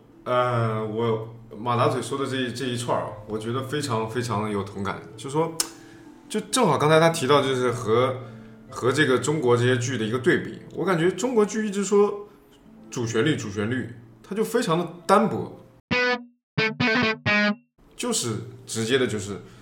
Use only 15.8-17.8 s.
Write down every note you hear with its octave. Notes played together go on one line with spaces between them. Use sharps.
B3
A3
B3
A3
B3
A3
G#3